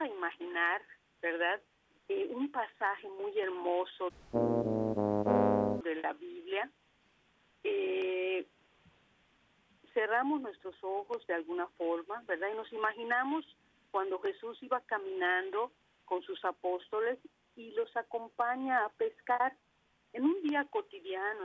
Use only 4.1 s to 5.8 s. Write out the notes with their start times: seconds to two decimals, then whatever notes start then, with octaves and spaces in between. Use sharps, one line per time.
4.33 A#2 B3 D#4 G4 B4 D5
4.64 A2
4.96 G#2
5.25 G#2 B3 D#4 G4 B4 D5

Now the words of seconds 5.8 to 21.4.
de la Biblia, eh, cerramos nuestros ojos de alguna forma, ¿verdad? Y nos imaginamos cuando Jesús iba caminando con sus apóstoles y los acompaña a pescar en un día cotidiano,